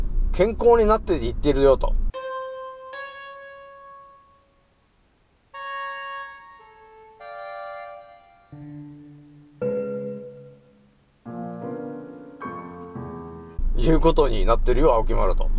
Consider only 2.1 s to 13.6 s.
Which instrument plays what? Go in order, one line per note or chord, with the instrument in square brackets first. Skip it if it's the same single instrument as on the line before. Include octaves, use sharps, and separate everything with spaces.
[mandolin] C5
C#5
[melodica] C#5 A#5 C#6
A4
D5 F5 G5
[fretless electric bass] D3
[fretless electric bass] C#3 G#3 [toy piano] B4
[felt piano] A#2 F3
D3 B3 C#4 F4 A#4 B4
F2 F4 A4 C#6 G6
E2